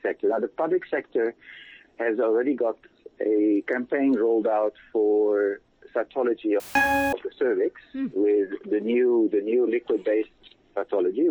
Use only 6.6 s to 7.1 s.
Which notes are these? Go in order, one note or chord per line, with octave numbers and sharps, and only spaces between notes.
C#4 G#5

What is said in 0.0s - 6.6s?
sector. Now, the public sector has already got a campaign rolled out for cytology